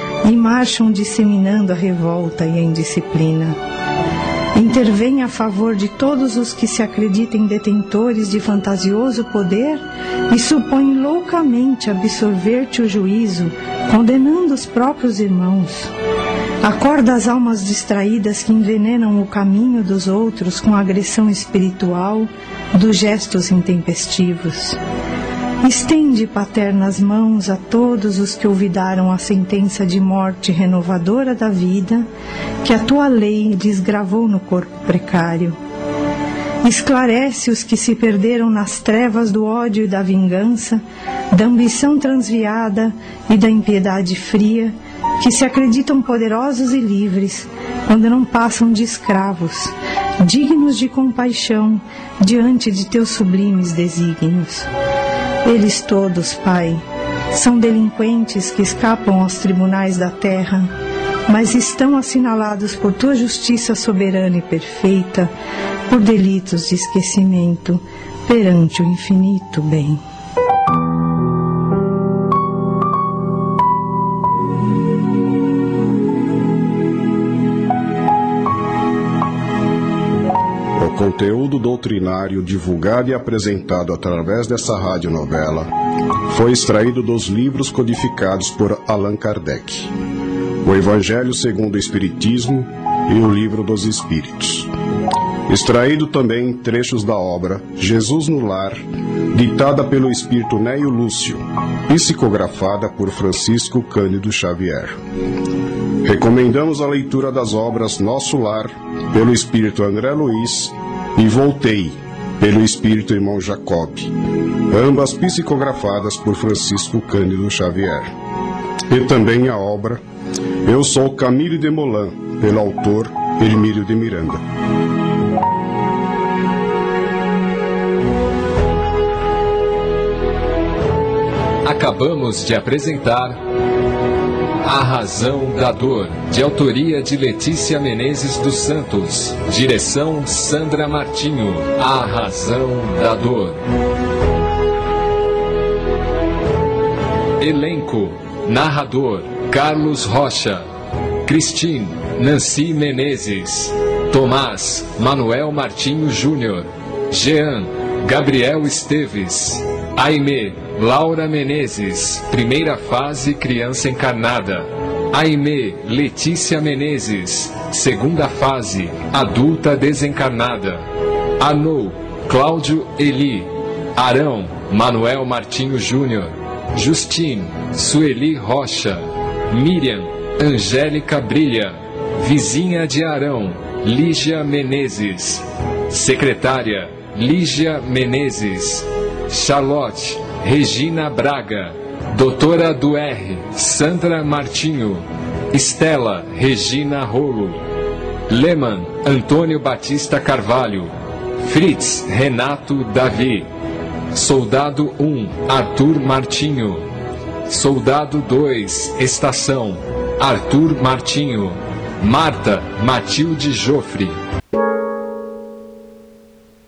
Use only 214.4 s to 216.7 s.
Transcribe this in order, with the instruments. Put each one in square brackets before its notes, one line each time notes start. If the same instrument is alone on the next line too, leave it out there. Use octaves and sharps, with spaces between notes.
[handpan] A3 G#4 A#4 C#5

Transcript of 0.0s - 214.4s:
e marcham disseminando a revolta e a indisciplina. Intervém a favor de todos os que se acreditem detentores de fantasioso poder e supõem loucamente absorver-te o juízo, condenando os próprios irmãos. Acorda as almas distraídas que envenenam o caminho dos outros com agressão espiritual dos gestos intempestivos. Estende paternas mãos a todos os que olvidaram a sentença de morte renovadora da vida que a tua lei desgravou no corpo precário. Esclarece os que se perderam nas trevas do ódio e da vingança, da ambição transviada e da impiedade fria, que se acreditam poderosos e livres, quando não passam de escravos, dignos de compaixão diante de teus sublimes desígnios. Eles todos, Pai, são delinquentes que escapam aos tribunais da terra, mas estão assinalados por tua justiça soberana e perfeita, por delitos de esquecimento perante o infinito bem. Conteúdo doutrinário divulgado e apresentado através dessa radionovela foi extraído dos livros codificados por Allan Kardec: O Evangelho segundo o Espiritismo e o Livro dos Espíritos. Extraído também trechos da obra Jesus no Lar, ditada pelo espírito Neio Lúcio, psicografada por Francisco Cândido Xavier. Recomendamos a leitura das obras Nosso Lar, pelo espírito André Luiz, e Voltei, pelo espírito irmão Jacob, ambas psicografadas por Francisco Cândido Xavier. E também a obra Eu Sou Camille de Molan, pelo autor Hermílio de Miranda. Acabamos de apresentar A Razão da Dor, de autoria de Letícia Menezes dos Santos, direção Sandra Martinho. A Razão da Dor. Elenco: Narrador Carlos Rocha, Christine Nancy Menezes, Tomás Manuel Martinho Júnior, Jean Gabriel Esteves, Aimee Laura Menezes, primeira fase criança encarnada. Aimee Letícia Menezes, segunda fase adulta desencarnada. Anou Cláudio Eli, Arão Manuel Martinho Júnior, Justine Sueli Rocha, Miriam Angélica Brilha, vizinha de Arão Lígia Menezes, secretária Lígia Menezes, Charlotte Regina Braga, Doutora do R, Sandra Martinho, Estela Regina Rolo, Leman Antônio Batista Carvalho, Fritz Renato Davi, Soldado 1 Arthur Martinho, Soldado 2 Estação Arthur Martinho, Marta Matilde Joffre,